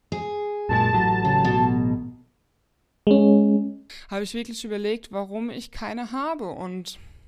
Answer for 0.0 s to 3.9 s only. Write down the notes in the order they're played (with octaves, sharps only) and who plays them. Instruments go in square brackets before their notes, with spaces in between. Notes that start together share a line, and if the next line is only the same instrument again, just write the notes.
[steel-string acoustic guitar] G#4
[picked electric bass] F#2 A#2 G#3 [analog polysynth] A5
[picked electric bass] A1 F#3
[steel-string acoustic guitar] C#3
B2
[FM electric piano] G#3 C#4